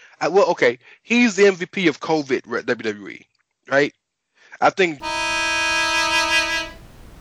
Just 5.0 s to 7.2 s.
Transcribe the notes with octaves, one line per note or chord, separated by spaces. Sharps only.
D#4 E4